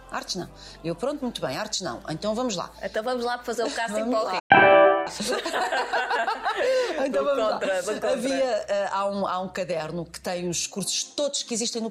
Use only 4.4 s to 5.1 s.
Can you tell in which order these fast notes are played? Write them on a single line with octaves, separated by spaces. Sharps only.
G5 E4 G4 F#5 D5